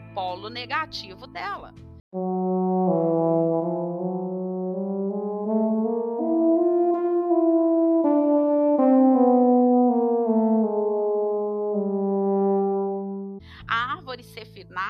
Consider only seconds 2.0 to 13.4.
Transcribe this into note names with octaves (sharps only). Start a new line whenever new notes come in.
F#3
E3
F3
F#3
G3
G#3
A3
A#3
E4
F4
F4
E4
D4
C4
B3
A#3
A3
G#3
G3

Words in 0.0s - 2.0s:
polo negativo dela.